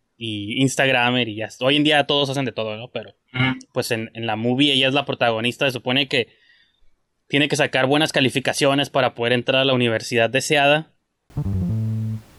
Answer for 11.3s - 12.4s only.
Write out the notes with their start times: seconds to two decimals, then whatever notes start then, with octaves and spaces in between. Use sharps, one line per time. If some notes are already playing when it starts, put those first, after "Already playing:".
11.37 D3
11.45 G2
11.53 F#2
11.61 F3
11.69 A2